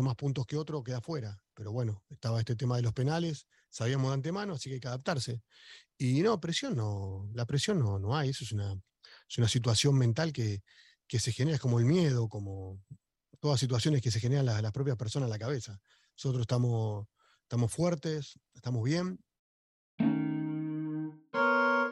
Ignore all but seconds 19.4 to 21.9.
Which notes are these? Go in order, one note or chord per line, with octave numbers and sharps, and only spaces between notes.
D#3 A3 C#4
B3 A#4 C#5 C6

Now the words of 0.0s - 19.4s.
más puntos que otro, queda fuera. Pero bueno, estaba este tema de los penales, sabíamos de antemano, así que hay que adaptarse. Y no, presión no, la presión no, no hay, eso es una, es una situación mental que, que se genera, es como el miedo, como todas situaciones que se generan las, las propias personas en la cabeza. Nosotros estamos, estamos fuertes, estamos bien,